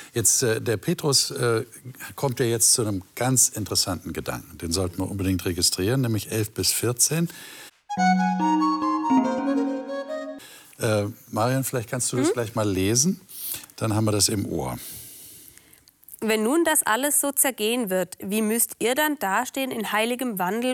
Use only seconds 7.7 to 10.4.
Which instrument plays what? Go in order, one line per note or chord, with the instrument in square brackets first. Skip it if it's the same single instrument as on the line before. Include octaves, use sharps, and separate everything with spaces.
[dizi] G#5
[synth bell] F#3 [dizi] F#5
[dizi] G#5
[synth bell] D#4 [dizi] A#5
[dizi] C#6
[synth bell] D#4 [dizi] C6
[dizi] A#5
[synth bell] C4
A#3
[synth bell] C4 [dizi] C5
[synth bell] C#4
[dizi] C#5
A#4
C5
C#5
D#5